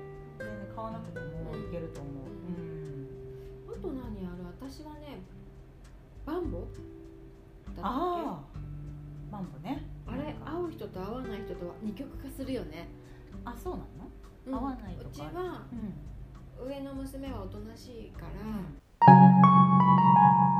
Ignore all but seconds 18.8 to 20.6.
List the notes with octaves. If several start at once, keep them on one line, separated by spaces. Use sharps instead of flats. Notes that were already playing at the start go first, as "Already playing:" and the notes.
A#5
C#3 F#3 G#5
C#6
B5
A#5
G#5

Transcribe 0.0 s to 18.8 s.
全然買わなくてもいけると思う、うん。と何ある？私はねバンボ？だったっけ？ああ。マンボね。あれ会う人と会わない人とは二極化するよね、あそうなの？うん。合わないとか。うちはうん。上の娘はおとなしいから、